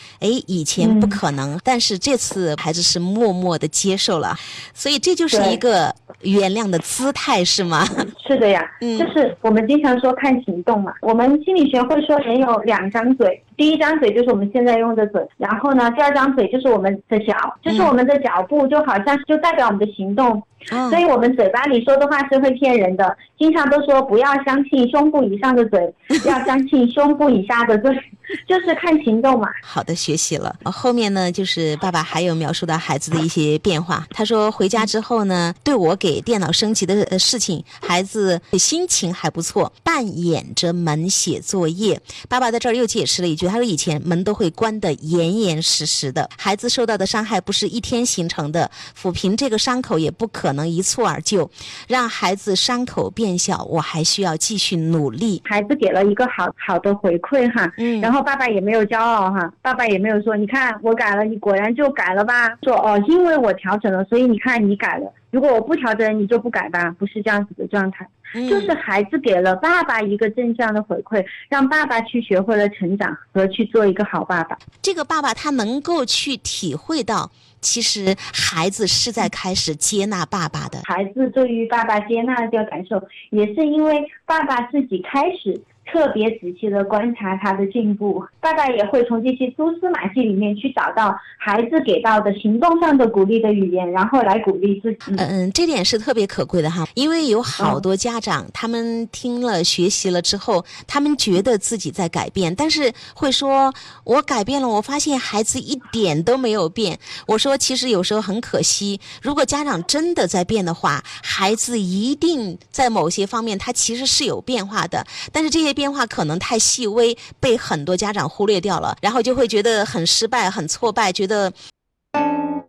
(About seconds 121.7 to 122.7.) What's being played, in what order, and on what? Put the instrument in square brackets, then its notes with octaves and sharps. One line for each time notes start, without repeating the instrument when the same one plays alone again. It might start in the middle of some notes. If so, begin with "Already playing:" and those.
[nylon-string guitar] F2 C#4 A5 [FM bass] D4